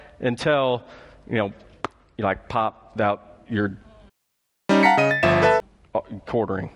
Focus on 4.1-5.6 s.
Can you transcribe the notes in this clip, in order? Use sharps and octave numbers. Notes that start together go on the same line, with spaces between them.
G3 C#4 D#4
F5 F#5 A5 A#5 B6 C#7
C#3 D#5 D#7
A6
G1 F3 E5 E7
A4 B4 E5 A5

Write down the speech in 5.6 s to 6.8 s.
uh, quartering.